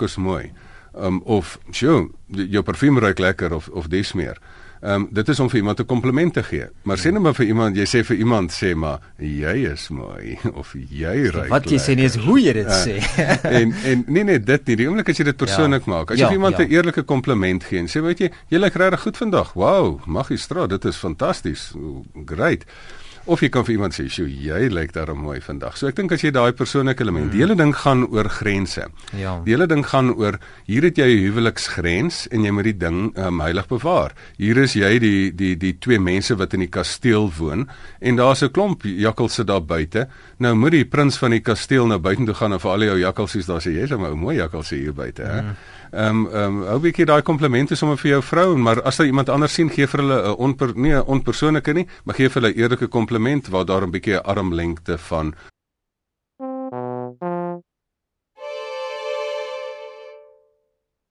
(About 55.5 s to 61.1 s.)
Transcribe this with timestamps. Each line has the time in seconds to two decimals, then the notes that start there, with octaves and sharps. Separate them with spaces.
56.40 C4
56.72 B2
57.22 F3
58.41 A4 C5 D5